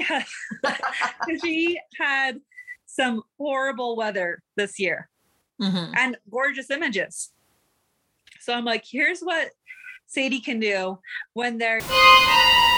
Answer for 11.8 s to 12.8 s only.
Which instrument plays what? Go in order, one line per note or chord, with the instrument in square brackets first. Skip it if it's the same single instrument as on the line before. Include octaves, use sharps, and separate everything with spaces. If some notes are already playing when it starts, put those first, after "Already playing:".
[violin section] C5 C6 D#6 F#6
A#5 B5